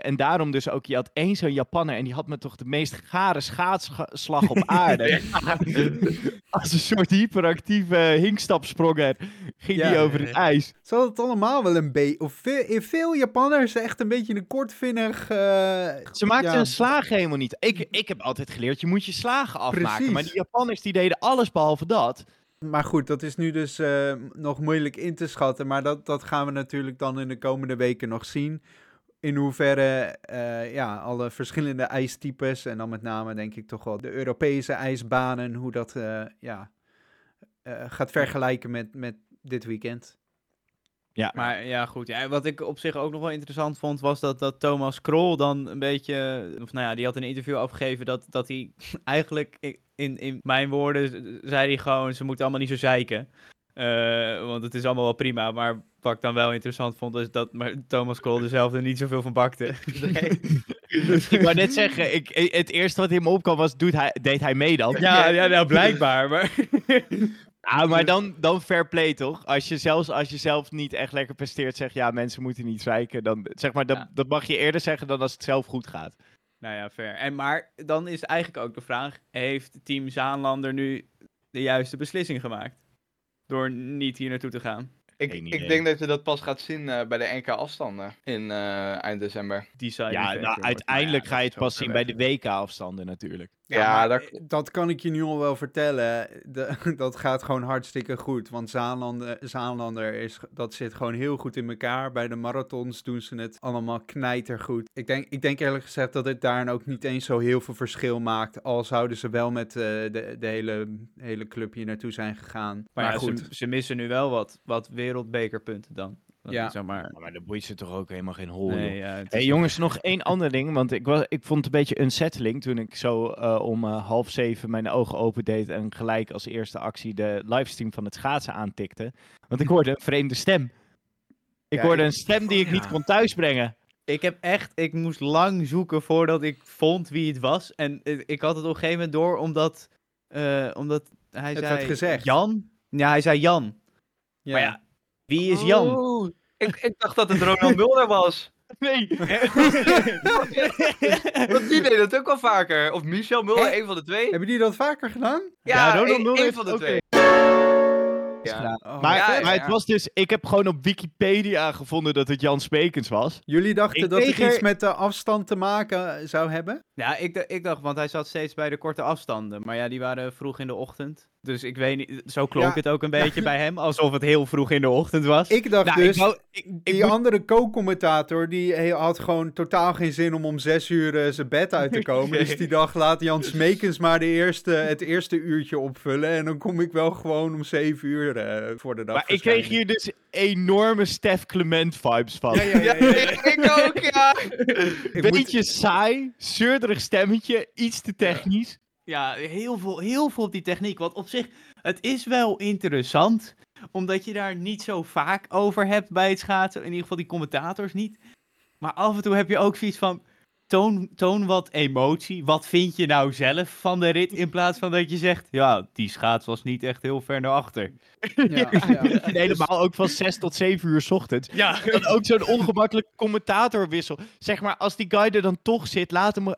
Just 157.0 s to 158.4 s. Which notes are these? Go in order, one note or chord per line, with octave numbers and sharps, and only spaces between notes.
A#3 D4 F#4 G4 A4 C#5